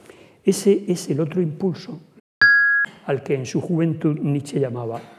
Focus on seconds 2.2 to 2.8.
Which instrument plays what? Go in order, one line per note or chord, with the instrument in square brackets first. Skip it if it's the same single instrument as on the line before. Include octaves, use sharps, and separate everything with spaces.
[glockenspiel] F6 G#6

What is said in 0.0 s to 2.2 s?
Ese es el otro impulso